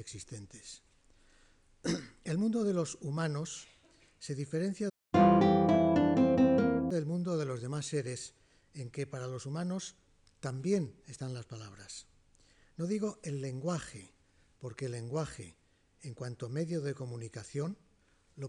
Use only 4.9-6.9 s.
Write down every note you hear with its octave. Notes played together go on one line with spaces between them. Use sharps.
F2 E3 G3 F4
G4
E4
D4
C4
C4
A#3